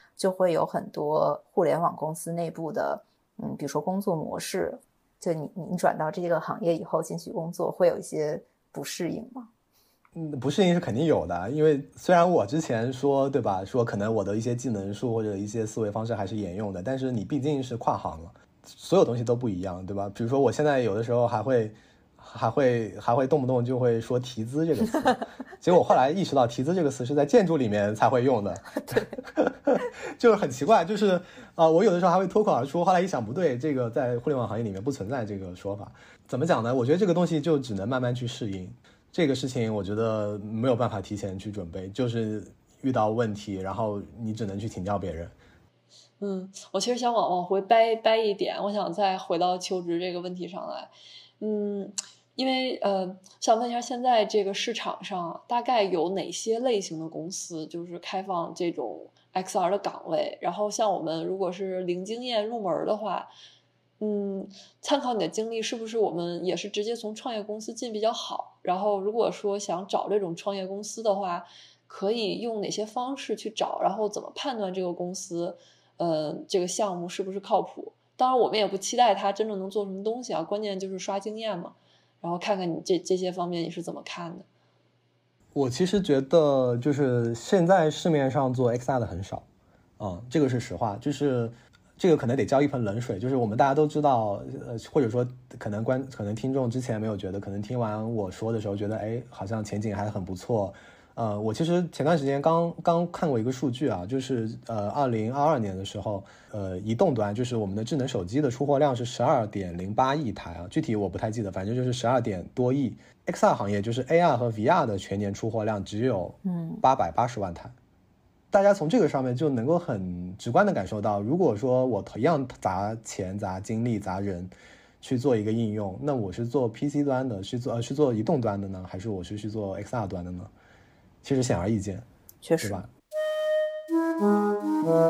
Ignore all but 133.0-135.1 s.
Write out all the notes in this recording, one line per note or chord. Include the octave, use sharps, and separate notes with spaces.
D#5
E4
G#3
D#4
E3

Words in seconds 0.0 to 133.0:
就会有很多互联网公司内部的，嗯，比如说工作模式，就你你转到这个行业以后进去工作，会有一些不适应吗？嗯，不适应是肯定有的，因为虽然我之前说，对吧？说可能我的一些技能树或者一些思维方式还是沿用的，但是你毕竟是跨行了，所有东西都不一样，对吧？比如说我现在有的时候还会，还会，还会动不动就会说提资这个词，结果我后来意识到提资这个词是在建筑里面才会用的，对就是很奇怪，就是啊，我有的时候还会脱口而出，后来一想不对，这个在互联网行业里面不存在这个说法，怎么讲呢？我觉得这个东西就只能慢慢去适应。这个事情我觉得没有办法提前去准备，就是遇到问题，然后你只能去请教别人。嗯，我其实想往往回掰掰一点，我想再回到求职这个问题上来。嗯，因为呃，想问一下，现在这个市场上大概有哪些类型的公司就是开放这种 XR 的岗位？然后像我们如果是零经验入门的话。嗯，参考你的经历，是不是我们也是直接从创业公司进比较好？然后如果说想找这种创业公司的话，可以用哪些方式去找？然后怎么判断这个公司，呃，这个项目是不是靠谱？当然，我们也不期待他真正能做什么东西啊，关键就是刷经验嘛。然后看看你这这些方面你是怎么看的？我其实觉得，就是现在市面上做 XR 的很少，嗯，这个是实话，就是。这个可能得浇一盆冷水，就是我们大家都知道，呃，或者说可能观可能听众之前没有觉得，可能听完我说的时候觉得，哎，好像前景还很不错。呃，我其实前段时间刚刚看过一个数据啊，就是呃，二零二二年的时候，呃，移动端就是我们的智能手机的出货量是十二点零八亿台啊，具体我不太记得，反正就是十二点多亿。XR 行业就是 AR 和 VR 的全年出货量只有嗯八百八十万台。大家从这个上面就能够很直观的感受到，如果说我同样砸钱、砸精力、砸人 去做一个应用，那我是做 PC 端的，是做呃是做移动端的呢，还是我是去做 XR 端的呢？其实显而易见，确实吧？